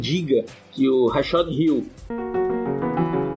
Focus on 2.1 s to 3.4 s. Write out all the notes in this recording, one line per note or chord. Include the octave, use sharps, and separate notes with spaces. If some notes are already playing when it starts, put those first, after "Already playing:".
Already playing: A#3
F#4
F#3 F#4
F#3 A#3
C#3 F#3
E3 B3
E3 F#3
C#3 F#3